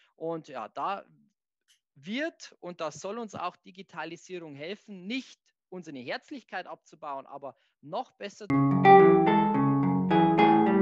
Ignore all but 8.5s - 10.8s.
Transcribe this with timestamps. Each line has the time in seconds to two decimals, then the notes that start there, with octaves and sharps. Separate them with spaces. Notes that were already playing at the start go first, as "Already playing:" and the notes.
Already playing: C#3
8.71 F#2
8.85 G4
8.99 E3
9.27 G#3 A4
9.54 C#3
9.83 F#2
10.11 E3 G#4
10.38 A2 G#4
10.66 G3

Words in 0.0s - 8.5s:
Und ja, da wird und das soll uns auch Digitalisierung helfen, nicht unsere Herzlichkeit abzubauen, aber noch besser